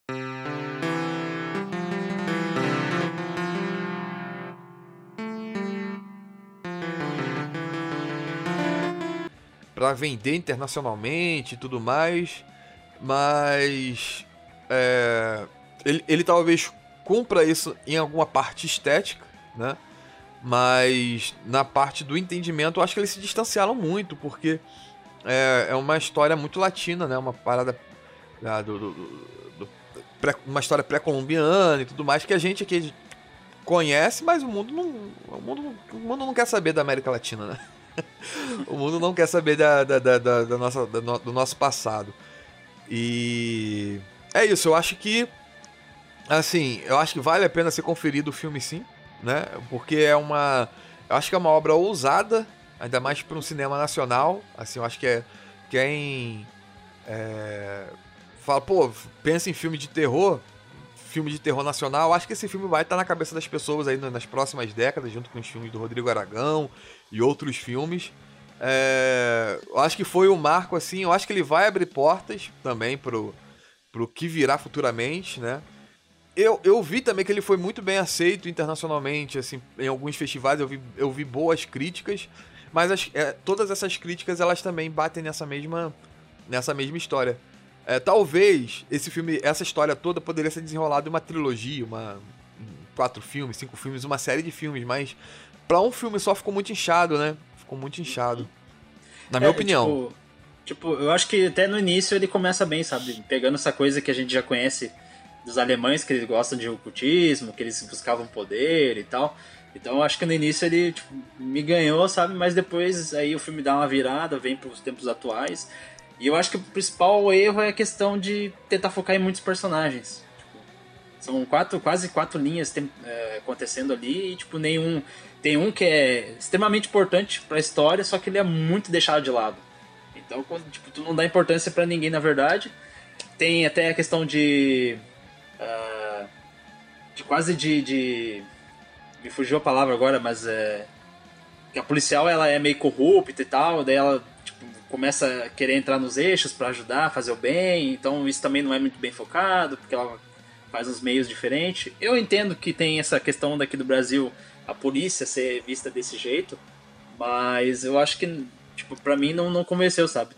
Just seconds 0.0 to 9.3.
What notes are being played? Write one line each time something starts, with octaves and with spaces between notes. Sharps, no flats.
C3
D3
E3
G3
F3
G3
G3
F3
E3
C3
D3
F3
E3
F3
F3
G3
A3
G3
F3
E3
D3
C3
D3
E3
E3
D3
D3
E3
F3
D4
E4
F4
E4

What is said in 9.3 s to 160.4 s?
para vender internacionalmente e tudo mais, mas é, ele, ele talvez cumpra isso em alguma parte estética, né? Mas na parte do entendimento, eu acho que eles se distanciaram muito, porque é, é uma história muito latina, né? Uma parada ah, do, do, do pré, uma história pré-colombiana e tudo mais que a gente aqui conhece, mas o mundo não, o mundo, o mundo não quer saber da América Latina, né? o mundo não quer saber da, da, da, da, nossa, do nosso passado. E é isso, eu acho que assim, eu acho que vale a pena ser conferido o filme sim, né? Porque é uma, eu acho que é uma obra ousada, ainda mais para um cinema nacional. Assim, eu acho que é quem é, fala, pô, pensa em filme de terror, filme de terror nacional, acho que esse filme vai estar na cabeça das pessoas aí nas próximas décadas, junto com os filmes do Rodrigo Aragão e outros filmes. É, eu acho que foi um marco, assim, eu acho que ele vai abrir portas também pro, pro que virá futuramente, né? Eu, eu vi também que ele foi muito bem aceito internacionalmente, assim, em alguns festivais eu vi, eu vi boas críticas, mas as, é, todas essas críticas elas também batem nessa mesma, nessa mesma história. É, talvez esse filme, essa história toda poderia ser desenrolada em uma trilogia, uma quatro filmes, cinco filmes, uma série de filmes, mas para um filme só ficou muito inchado, né? Ficou muito inchado. Na minha É, opinião. Tipo, tipo, eu acho que até no início ele começa bem, sabe? Pegando essa coisa que a gente já conhece dos alemães, que eles gostam de ocultismo, que eles buscavam poder e tal. Então eu acho que no início ele tipo, me ganhou, sabe? Mas depois aí o filme dá uma virada, vem para os tempos atuais. E eu acho que o principal erro é a questão de tentar focar em muitos personagens. Tipo, são quatro, quase quatro linhas tem, é, acontecendo ali e tipo nenhum tem um que é extremamente importante para a história, só que ele é muito deixado de lado. Então, quando tipo, tu não dá importância para ninguém na verdade. Tem até a questão de uh, de quase de, de me fugiu a palavra agora, mas é a policial ela é meio corrupta e tal, daí ela tipo, começa a querer entrar nos eixos para ajudar, fazer o bem, então isso também não é muito bem focado, porque ela faz uns meios diferentes. Eu entendo que tem essa questão daqui do Brasil, a polícia ser vista desse jeito, mas eu acho que, tipo, pra mim não, não convenceu, sabe?